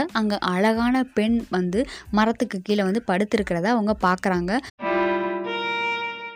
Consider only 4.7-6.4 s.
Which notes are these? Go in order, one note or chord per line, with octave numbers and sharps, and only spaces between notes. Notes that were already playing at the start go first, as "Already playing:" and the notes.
G3 E4 F4
A#4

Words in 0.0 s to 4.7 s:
அங்கே அழகான பெண் வந்து மரத்துக்கு கீழே வந்து படுத்திருக்கிறத அவங்க பார்க்குறாங்க